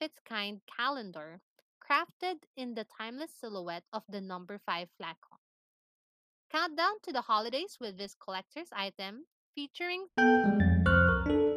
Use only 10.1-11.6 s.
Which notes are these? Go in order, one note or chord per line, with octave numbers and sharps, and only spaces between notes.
B3 A4 G5 G6
G3 G#3
F2 A6
C2 F2 C5 C#6 F6 F#6
A#4
D4 A4